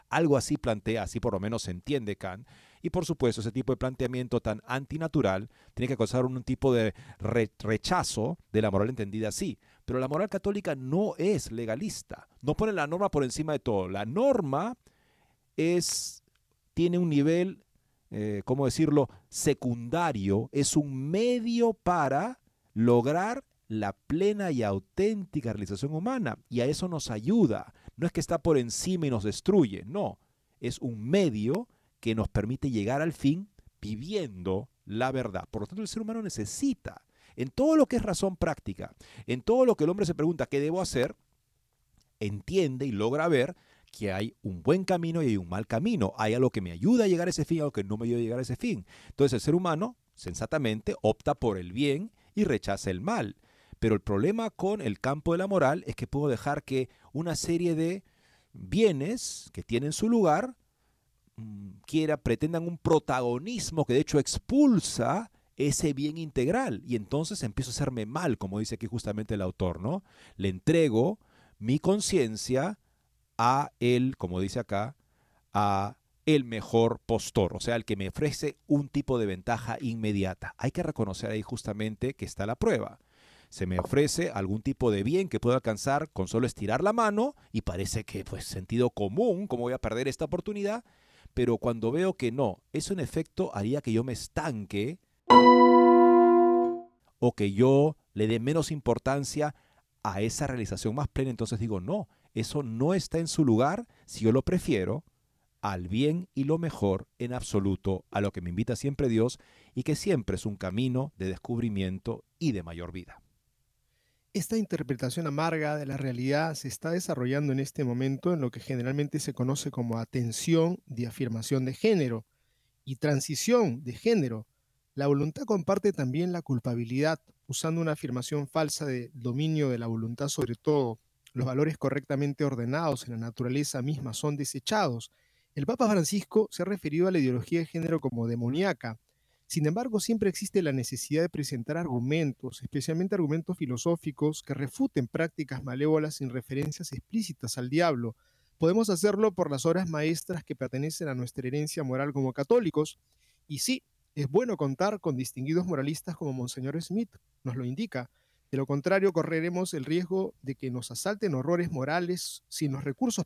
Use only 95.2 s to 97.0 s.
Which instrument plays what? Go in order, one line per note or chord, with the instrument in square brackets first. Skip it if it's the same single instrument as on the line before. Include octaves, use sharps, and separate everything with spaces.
[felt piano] B3 [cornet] F4 [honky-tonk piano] B5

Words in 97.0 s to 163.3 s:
o que yo le dé menos importancia a esa realización más plena, entonces digo, no, eso no está en su lugar si yo lo prefiero al bien y lo mejor en absoluto, a lo que me invita siempre Dios y que siempre es un camino de descubrimiento y de mayor vida. Esta interpretación amarga de la realidad se está desarrollando en este momento en lo que generalmente se conoce como atención de afirmación de género y transición de género. La voluntad comparte también la culpabilidad, usando una afirmación falsa de dominio de la voluntad sobre todo. Los valores correctamente ordenados en la naturaleza misma son desechados. El Papa Francisco se ha referido a la ideología de género como demoníaca, sin embargo, siempre existe la necesidad de presentar argumentos, especialmente argumentos filosóficos, que refuten prácticas malévolas sin referencias explícitas al diablo. Podemos hacerlo por las obras maestras que pertenecen a nuestra herencia moral como católicos, y sí, es bueno contar con distinguidos moralistas como Monseñor Smith, nos lo indica, de lo contrario, correremos el riesgo de que nos asalten horrores morales sin los recursos